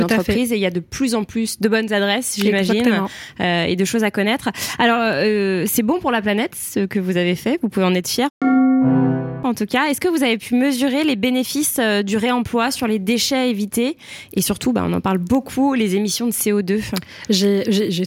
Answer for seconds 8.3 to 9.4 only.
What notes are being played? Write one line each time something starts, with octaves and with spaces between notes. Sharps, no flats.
C4
C3 E3 B3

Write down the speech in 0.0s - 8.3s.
Tout à fait. entreprises, et il y a de plus en plus de bonnes adresses, j'imagine, euh, et de choses à connaître. Alors, euh, c'est bon pour la planète ce que vous avez fait. Vous pouvez en être fier,